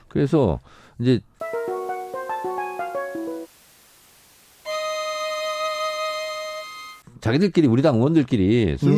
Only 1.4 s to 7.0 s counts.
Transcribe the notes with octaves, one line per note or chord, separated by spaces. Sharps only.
E5
A#4
F#4
F#5
C5
A5
F#4
G#5
F5
C#5
E4
B4
D#5 C6 D#6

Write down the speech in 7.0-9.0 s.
자기들끼리 우리 당 의원들끼리 술 예.